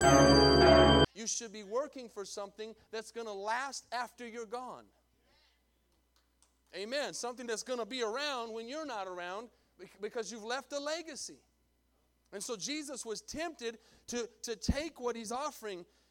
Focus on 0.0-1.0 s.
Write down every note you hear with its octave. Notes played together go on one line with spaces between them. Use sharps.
D2 C#3 E3 G6
D2 C#3 E3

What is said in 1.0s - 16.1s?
You should be working for something that's going to last after you're gone. Amen. Something that's going to be around when you're not around because you've left a legacy. And so Jesus was tempted to, to take what he's offering